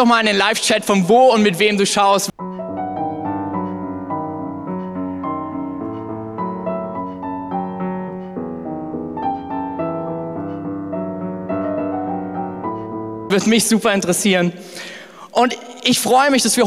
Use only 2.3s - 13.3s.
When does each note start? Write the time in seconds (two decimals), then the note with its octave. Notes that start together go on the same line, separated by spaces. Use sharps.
2.39 F#3 B5
2.59 E5
2.68 G2
2.77 F#5
2.96 D#3 G5
3.24 G2 A5
3.53 F#3 B5
3.82 F#2
4.10 D#3 B5
4.39 F#2
4.67 F#3
4.95 F#2
5.23 D#3 C6
5.52 F#2
5.81 A2
6.09 A2
6.38 F#3 B5
6.66 F#3 E5
6.95 F#2 B5
7.23 F#2 A5
7.51 F#3 G5
7.80 F#3
8.08 F#3
8.36 E2
8.65 D#3
8.93 E2
9.17 A5
9.21 F#2 G5
9.50 F#2 A5
9.79 E3 E5
10.07 E3
10.36 G2
10.65 G2
10.92 F#3 E5
11.21 F#3
11.49 G2 E5
11.64 D#5
11.78 G2 E5
11.92 F#5
12.06 F#3 G5
12.34 F#3 G5
12.64 A2 B5
12.92 A2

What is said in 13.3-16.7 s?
wird mich super interessieren. Und ich freue mich, dass wir